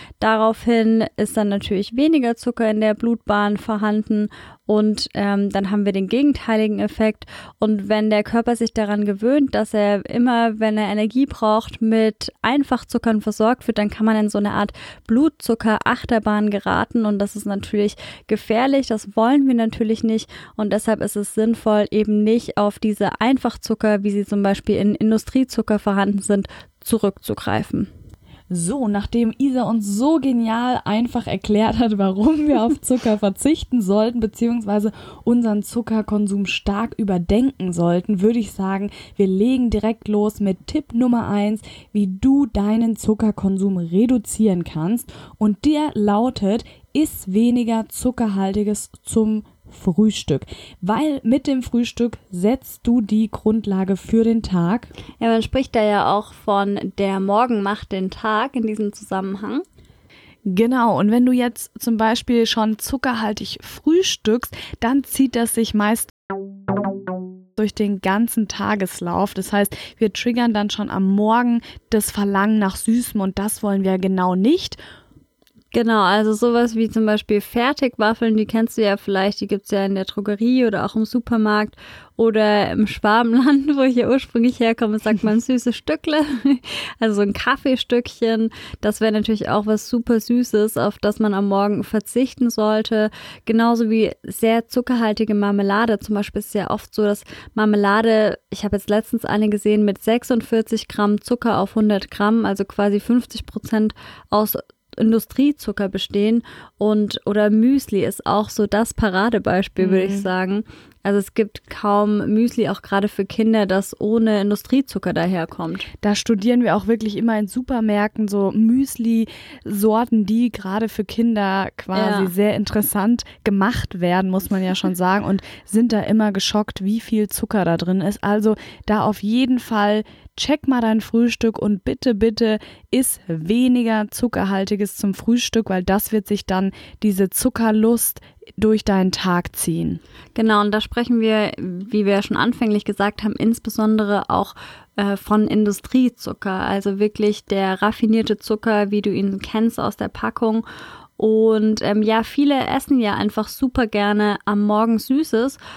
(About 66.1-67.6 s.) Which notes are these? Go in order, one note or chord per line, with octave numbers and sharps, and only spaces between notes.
G3
B2 G3
G#3
G3
F#3